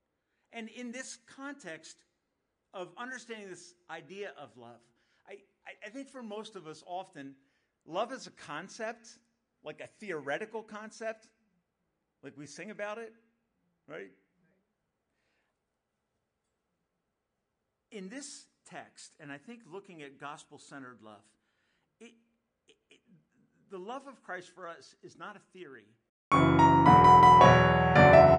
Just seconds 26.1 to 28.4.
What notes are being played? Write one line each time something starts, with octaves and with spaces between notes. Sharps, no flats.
F#1 F#2 E3 C#6
A#5
E1 E2 D3 F#3 B5
B5
B5
E2 B2 F#3 C#5
F#1 E2 D3 F#3 D5
E5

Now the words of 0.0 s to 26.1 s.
And in this context, of understanding this idea of love. I, I, think for most of us, often, love is a concept, like a theoretical concept, like we sing about it, right? In this text, and I think looking at gospel centered love, it, it, the love of Christ for us is not a theory,